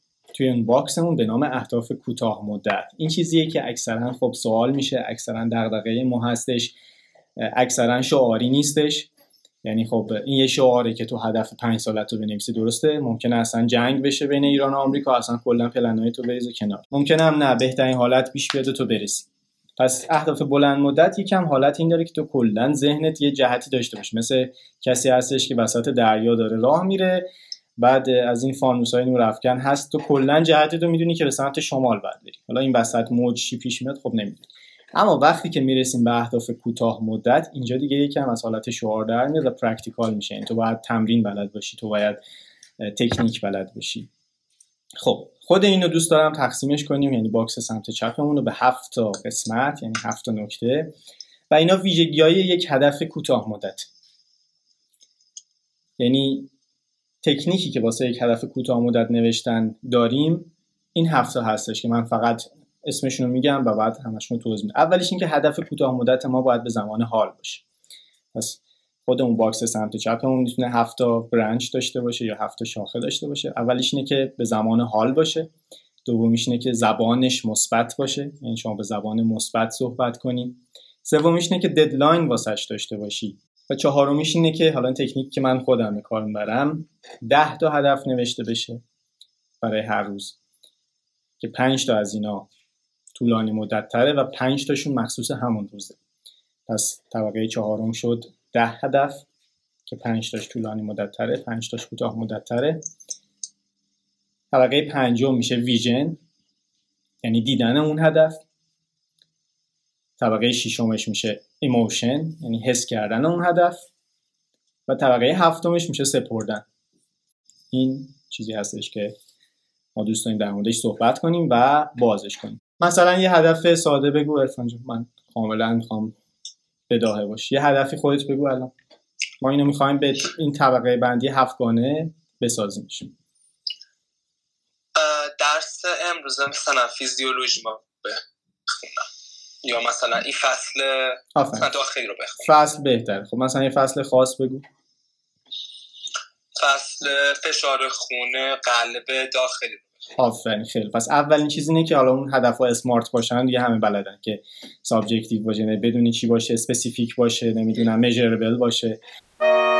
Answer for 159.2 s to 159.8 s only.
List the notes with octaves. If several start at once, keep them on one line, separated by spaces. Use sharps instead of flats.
A#3 F#4 D#5